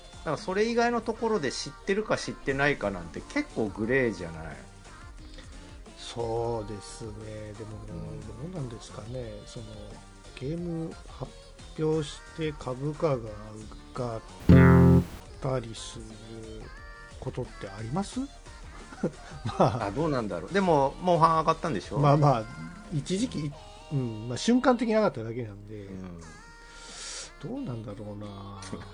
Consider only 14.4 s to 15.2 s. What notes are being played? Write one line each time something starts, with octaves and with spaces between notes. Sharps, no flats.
F2 C3